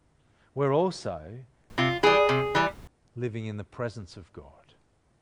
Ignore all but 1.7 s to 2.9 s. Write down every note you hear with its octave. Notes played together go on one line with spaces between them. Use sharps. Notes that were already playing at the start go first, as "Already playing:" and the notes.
C3 F4
E3 G3 G#4
C3
E3 G3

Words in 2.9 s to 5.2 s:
living in the presence of God,